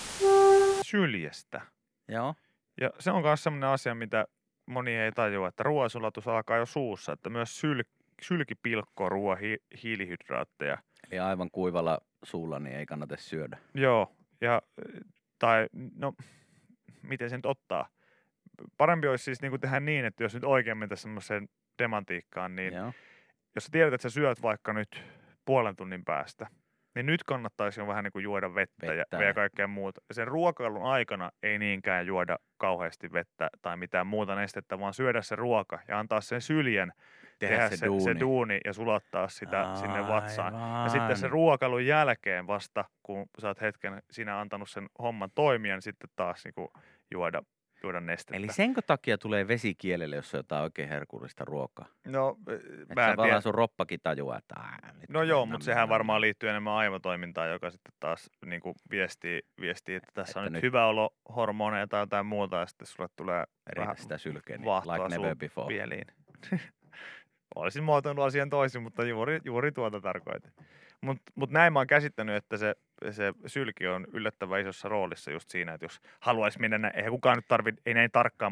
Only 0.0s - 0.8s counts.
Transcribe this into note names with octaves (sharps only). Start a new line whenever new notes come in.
G4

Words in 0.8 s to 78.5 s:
syljestä. Joo. Ja se on myös sellainen asia, mitä moni ei tajua, että ruoansulatus alkaa jo suussa, että myös syl, sylki pilkkoo ruoan hi, hiilihydraatteja. Eli aivan kuivalla suulla niin ei kannata syödä. Joo, ja, tai no, miten se nyt ottaa? Parempi olisi siis niin kuin tehdä niin, että jos nyt oikein mentäisiin semmoiseen demantiikkaan, niin Joo. jos sä tiedät, että sä syöt vaikka nyt puolen tunnin päästä, niin nyt kannattaisi jo vähän niin kuin juoda vettä, Vettä ja, ja kaikkea muuta. Sen ruokailun aikana ei niinkään juoda kauheasti vettä tai mitään muuta nestettä, vaan syödä se ruoka ja antaa sen syljen Tehdä, tehdä se, se, duuni. se duuni ja sulattaa sitä sinne vatsaan. Ja sitten se Aivan. ruokailun jälkeen vasta, kun sä oot hetken sinä antanut sen homman toimia, niin sitten taas niin juoda, juoda nestettä. Eli senkö takia tulee vesi kielelle, jos on jotain oikein herkullista ruokaa? no, mä en tiedä. sun roppakin tajuaa, että... Ää, nyt No joo, mutta sehän varmaan liittyy enemmän aivotoimintaan, joka sitten taas niin kuin viestii, viestii, että tässä on Että nyt, nyt- hyvä olo hormoneja tai jotain muuta, ja sitten sulle tulee vähän sitä sylkeä, niin like never before. pieliin. Olisin muotoillut asian toisin, mutta juuri, juuri tuota tarkoitin. Mutta mut näin mä oon käsittänyt, että se, se sylki on yllättävän isossa roolissa just siinä, että jos haluaisi mennä, nä- eihän kukaan nyt tarvi, ei näin tarkkaan